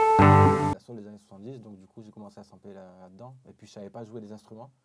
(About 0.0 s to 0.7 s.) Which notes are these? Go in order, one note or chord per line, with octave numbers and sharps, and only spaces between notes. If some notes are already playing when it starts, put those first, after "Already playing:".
Already playing: A4
G2 D3